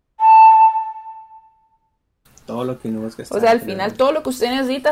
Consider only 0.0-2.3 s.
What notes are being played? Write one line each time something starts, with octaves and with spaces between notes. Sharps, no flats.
A5